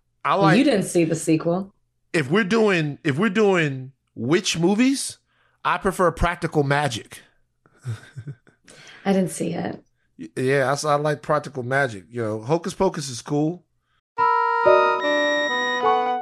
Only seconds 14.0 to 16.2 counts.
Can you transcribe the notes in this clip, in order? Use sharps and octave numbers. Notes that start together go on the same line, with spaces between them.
A#4 B5 E6
F#4 D5 D#5 D#6
D4 A#6
B3
A4 F#5 G#5 C#6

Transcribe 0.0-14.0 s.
I like you didn't see the sequel. if we're doing if we're doing witch movies, I prefer practical magic. I didn't see it. Yeah, I, I like practical magic. You know, Hocus Pocus is cool.